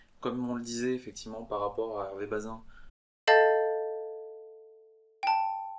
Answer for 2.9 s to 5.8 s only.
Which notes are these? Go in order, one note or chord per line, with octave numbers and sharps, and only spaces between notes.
A4 D#5 F5 A5 G6 A6
G5 A5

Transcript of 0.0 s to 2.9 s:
comme on le disait effectivement par rapport à Hervé Bazin,